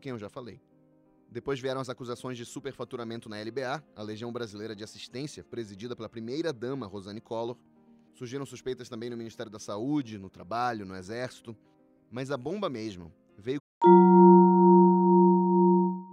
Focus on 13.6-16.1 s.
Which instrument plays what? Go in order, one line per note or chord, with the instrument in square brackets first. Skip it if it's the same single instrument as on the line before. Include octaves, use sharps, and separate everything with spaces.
[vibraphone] F#3 F4 A#5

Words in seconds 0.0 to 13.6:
quem eu já falei. Depois vieram as acusações de superfaturamento na LBA, a Legião Brasileira de Assistência, presidida pela primeira-dama Rosane Collor. Surgiram suspeitas também no Ministério da Saúde, no Trabalho, no Exército. Mas a bomba mesmo veio